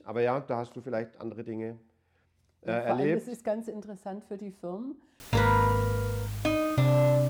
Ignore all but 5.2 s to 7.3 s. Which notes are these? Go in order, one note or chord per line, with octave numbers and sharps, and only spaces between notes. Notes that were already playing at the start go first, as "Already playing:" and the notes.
G#1 A#3 A#4 B4
D#4
C3 D4